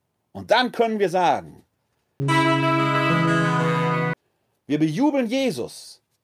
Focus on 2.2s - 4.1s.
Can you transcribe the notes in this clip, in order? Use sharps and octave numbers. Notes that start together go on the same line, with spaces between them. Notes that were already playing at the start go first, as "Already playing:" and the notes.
Already playing: C#3
E4
E4
E4
G#3
E4
E3 G#3
G#3
B3
B2
B3
B3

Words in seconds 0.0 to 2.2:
Und dann können wir sagen,